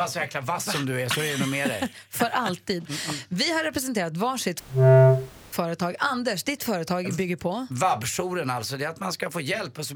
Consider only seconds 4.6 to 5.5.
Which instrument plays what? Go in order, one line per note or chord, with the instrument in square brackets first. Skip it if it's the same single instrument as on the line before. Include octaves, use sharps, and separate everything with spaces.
[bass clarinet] C3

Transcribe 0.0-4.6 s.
bara så jäkla vass som du är så är det nog med dig. För alltid. Vi har representerat varsitt